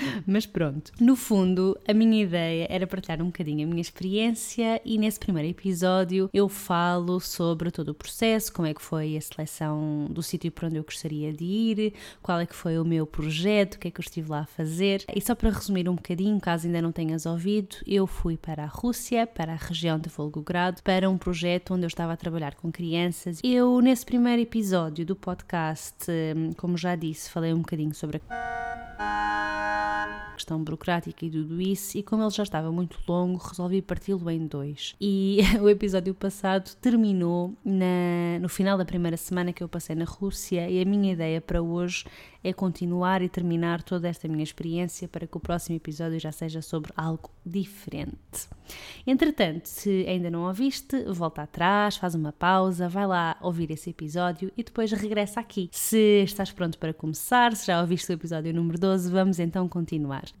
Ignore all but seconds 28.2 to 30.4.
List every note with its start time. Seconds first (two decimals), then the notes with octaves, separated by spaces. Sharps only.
28.30 A#3 F#5
28.99 G#3 D#4 G#5 F#6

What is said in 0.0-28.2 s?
Mas pronto, no fundo, a minha ideia era partilhar um bocadinho a minha experiência e nesse primeiro episódio eu falo sobre todo o processo, como é que foi a seleção do sítio para onde eu gostaria de ir, qual é que foi o meu projeto, o que é que eu estive lá a fazer. E só para resumir um bocadinho, caso ainda não tenhas ouvido, eu fui para a Rússia, para a região de Volgogrado, para um projeto onde eu estava a trabalhar com crianças. Eu, nesse primeiro episódio do podcast, hum, como já disse, falei um bocadinho sobre a